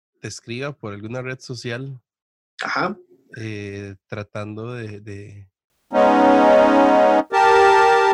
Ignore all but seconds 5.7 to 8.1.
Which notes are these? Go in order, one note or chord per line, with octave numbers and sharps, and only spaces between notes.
G#3 B3 C#4 D#4
G4 A#4 A5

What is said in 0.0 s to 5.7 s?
te escriba por alguna red social? Ajá. Eh, tratando de, de